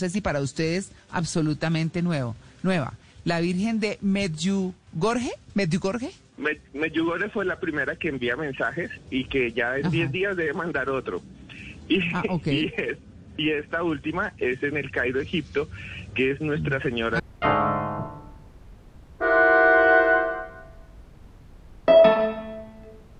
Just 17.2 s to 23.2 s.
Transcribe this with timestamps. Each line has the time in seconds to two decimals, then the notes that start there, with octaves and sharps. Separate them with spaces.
17.42 G#2 D3 A3 D#5 F5
19.21 E4 F4 G4 A#4 C5 F#5
21.88 E5
22.04 A3